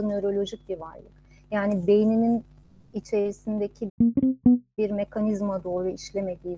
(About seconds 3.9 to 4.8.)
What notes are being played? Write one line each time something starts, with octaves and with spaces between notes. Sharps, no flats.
A#3
C#4
C4
B3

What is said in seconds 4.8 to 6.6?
bir mekanizma doğru işlemediği